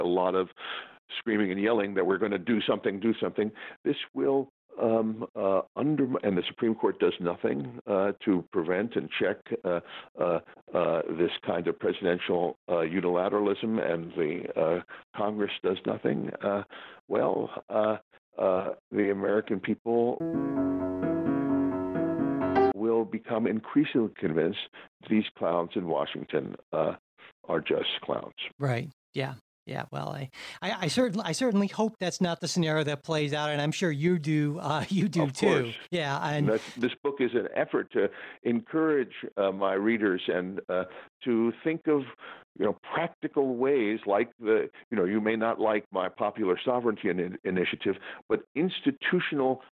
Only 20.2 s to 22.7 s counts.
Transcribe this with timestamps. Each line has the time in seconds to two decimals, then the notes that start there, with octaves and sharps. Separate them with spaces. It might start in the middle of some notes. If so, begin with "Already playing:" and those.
Already playing: E3
20.33 C#3
20.56 F#2
20.80 F#2
21.03 E3
21.26 C#3
21.49 F#2
21.71 F#2
21.95 E3
22.19 C#3
22.41 F#2
22.56 G4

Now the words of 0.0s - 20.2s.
lot of screaming and yelling that we're going to do something, do something. This will um, uh, under and the Supreme Court does nothing uh, to prevent and check uh, uh, uh, this kind of presidential uh, unilateralism, and the uh, Congress does nothing. Uh, well, the American people